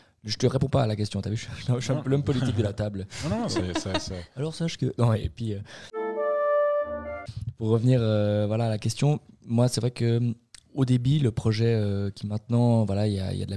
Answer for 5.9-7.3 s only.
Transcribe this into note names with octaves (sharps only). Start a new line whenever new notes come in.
G#3 A#3 E4 F4 A4
D5
D#2 G#2 D4
D5 F5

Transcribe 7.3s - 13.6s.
pour revenir euh, voilà à la question, moi c'est vrai que au débit le projet euh, qui maintenant voilà il y a, y a de la